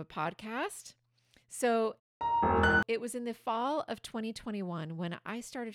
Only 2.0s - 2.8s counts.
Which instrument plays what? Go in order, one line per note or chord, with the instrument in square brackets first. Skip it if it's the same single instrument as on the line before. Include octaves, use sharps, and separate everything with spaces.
[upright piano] A#5
E1
F#6